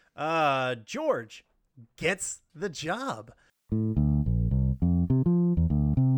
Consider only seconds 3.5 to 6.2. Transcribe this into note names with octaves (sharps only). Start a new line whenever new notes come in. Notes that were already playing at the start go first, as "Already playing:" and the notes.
A2
D2
A#1
C2
F2
C3
F3
E2
D2
C3